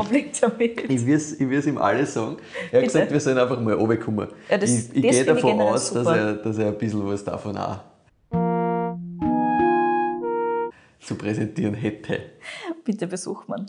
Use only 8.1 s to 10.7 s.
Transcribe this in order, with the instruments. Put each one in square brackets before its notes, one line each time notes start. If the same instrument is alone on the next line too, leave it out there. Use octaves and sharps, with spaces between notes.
[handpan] F3 [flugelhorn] A#3
[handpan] B3 D#4 [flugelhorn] G#5
[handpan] F4
[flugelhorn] A#4